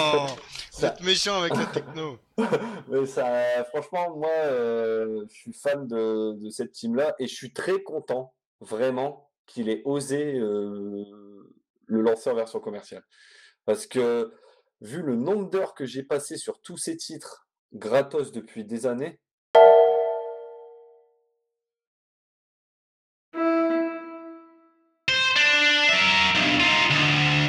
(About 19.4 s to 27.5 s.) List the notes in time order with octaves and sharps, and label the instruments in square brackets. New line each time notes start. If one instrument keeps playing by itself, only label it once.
[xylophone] A#4 D5 E5 F#5 A5
[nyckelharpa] E4
[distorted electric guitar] C5
D4
A#4 E5
B1 G2
D#4 F4
D2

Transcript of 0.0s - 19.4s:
Vous êtes méchant avec la techno. Mais ça, franchement, moi, euh, je suis fan de, de cette team-là et je suis très content, vraiment, qu'il ait osé euh, le lancer en version commerciale. Parce que, vu le nombre d'heures que j'ai passé sur tous ces titres gratos depuis des années,